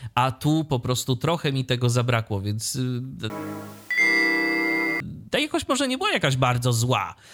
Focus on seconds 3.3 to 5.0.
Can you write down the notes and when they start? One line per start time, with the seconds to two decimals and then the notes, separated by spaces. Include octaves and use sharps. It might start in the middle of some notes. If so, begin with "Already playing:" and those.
Already playing: G#2 D#3 G#3 C#4 E4
3.91 B6
3.98 E3 G3 A#3 D4 C7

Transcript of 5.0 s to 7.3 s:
ta jakość może nie była jakaś bardzo zła,